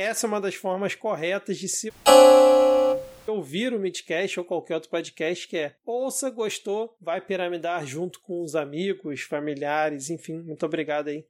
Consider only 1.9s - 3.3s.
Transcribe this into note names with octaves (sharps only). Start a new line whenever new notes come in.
C4 D4 C#5 E5 F#5 G#5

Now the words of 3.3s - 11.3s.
ouvir o Midcast ou qualquer outro podcast, que é ouça, gostou, vai piramidar junto com os amigos, familiares, enfim. Muito obrigado aí